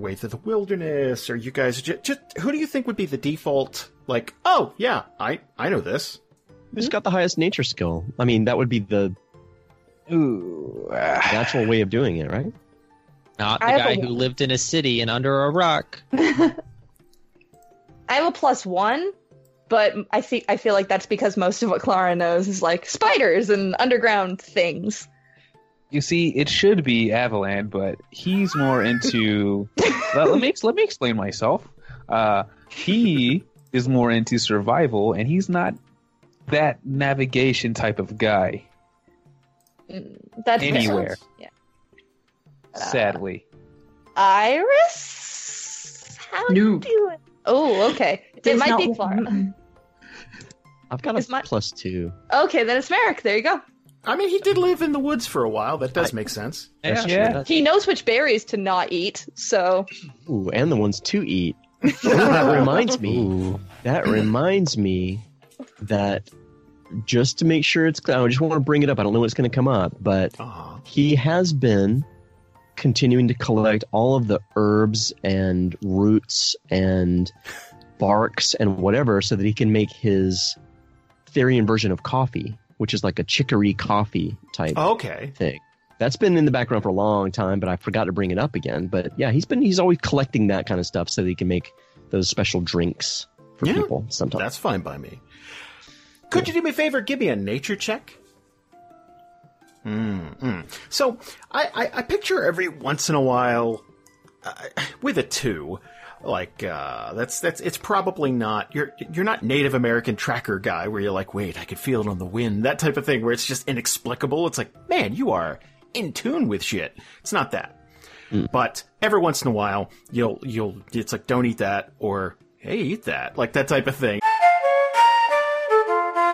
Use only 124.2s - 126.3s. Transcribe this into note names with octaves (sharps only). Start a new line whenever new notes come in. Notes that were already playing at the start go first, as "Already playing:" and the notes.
A5
F5
C#5
A#5
D5
A4
F4
F4